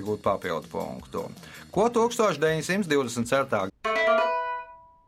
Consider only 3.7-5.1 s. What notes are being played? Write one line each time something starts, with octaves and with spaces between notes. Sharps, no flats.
A3
E4
A#3
B4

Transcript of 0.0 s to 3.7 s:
iegūt papildu punktu. Ko 1924.